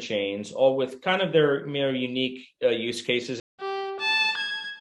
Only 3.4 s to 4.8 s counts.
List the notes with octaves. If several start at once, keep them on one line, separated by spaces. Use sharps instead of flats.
G4
A5
G#6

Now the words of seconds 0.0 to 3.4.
chains, all with kind of their you know, unique uh, use cases